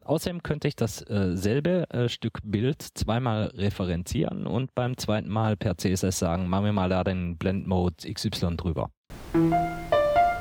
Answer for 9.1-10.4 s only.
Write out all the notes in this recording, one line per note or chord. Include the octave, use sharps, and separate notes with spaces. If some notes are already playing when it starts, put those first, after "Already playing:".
E3
F5
D5
F5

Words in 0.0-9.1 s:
Außerdem könnte ich das äh, äh, Stück Bild zweimal referenzieren und beim zweiten Mal per CSS sagen, machen wir mal da den Blend-Mode XY drüber.